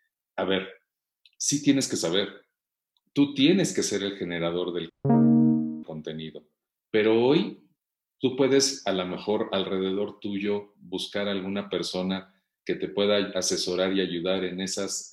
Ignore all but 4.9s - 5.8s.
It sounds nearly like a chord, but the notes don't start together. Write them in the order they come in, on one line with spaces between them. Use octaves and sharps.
C#3 A#3 D#4